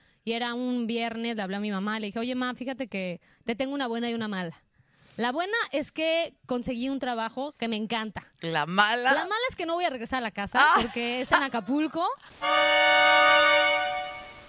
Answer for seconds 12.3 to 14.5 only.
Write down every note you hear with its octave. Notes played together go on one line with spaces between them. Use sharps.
D#4 D5 F#5